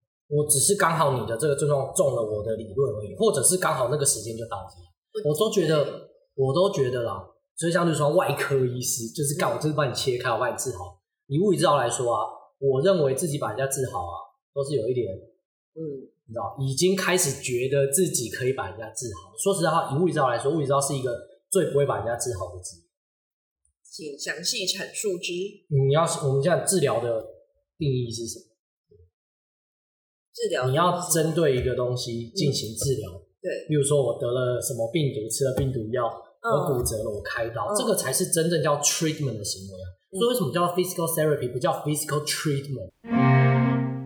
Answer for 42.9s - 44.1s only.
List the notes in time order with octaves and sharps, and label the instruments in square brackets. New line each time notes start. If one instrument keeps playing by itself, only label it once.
[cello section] C3 A#3